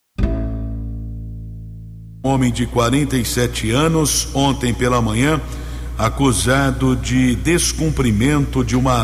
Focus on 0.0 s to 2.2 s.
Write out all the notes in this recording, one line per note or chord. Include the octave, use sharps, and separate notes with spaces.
A1 E4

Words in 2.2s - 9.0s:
homem de 47 anos ontem pela manhã, acusado de descumprimento de uma